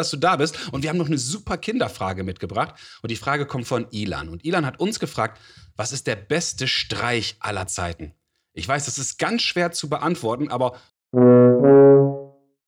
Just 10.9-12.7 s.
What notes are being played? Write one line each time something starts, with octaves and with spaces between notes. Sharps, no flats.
B2
C#3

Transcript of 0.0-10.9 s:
dass du da bist. Und wir haben noch eine super Kinderfrage mitgebracht. Und die Frage kommt von Ilan. Und Ilan hat uns gefragt, was ist der beste Streich aller Zeiten? Ich weiß, das ist ganz schwer zu beantworten, aber